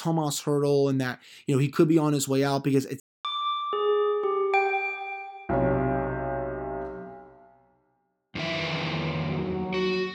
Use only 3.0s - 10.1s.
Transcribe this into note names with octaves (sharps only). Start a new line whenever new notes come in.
D6
G#4
G4
G5
B1 C3 C#5
F2 D#3 E3 E5
D#2 F#3
F#4